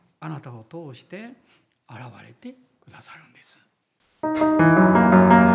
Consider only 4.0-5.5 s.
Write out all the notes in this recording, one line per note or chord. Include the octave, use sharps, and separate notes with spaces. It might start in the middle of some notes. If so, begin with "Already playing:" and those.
D#4
D#4
E3
F#2
A#3
F#2
A#3